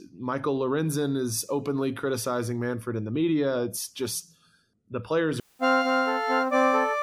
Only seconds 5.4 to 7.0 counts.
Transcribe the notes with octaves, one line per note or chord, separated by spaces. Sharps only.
C4 F5 F6
C4
A4
C4
C4 D5 D6
A4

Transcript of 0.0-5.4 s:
Michael Lorenzen is openly criticizing Manfred in the media. It's just the players